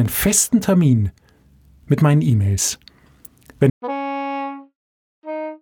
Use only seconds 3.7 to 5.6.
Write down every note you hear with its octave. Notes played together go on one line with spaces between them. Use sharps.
B3
C#4
D#4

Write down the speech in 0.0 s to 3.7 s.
einen festen Termin mit meinen E-Mails. Wenn